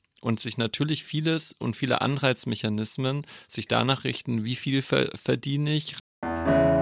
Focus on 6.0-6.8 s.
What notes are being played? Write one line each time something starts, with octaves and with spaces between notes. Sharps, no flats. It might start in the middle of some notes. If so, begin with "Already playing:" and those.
E2
C#3 E3 G#3